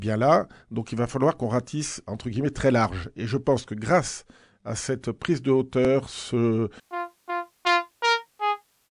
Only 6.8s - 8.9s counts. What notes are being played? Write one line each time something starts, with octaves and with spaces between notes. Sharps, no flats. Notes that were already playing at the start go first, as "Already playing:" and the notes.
F4
F4
F4
A#4
G#4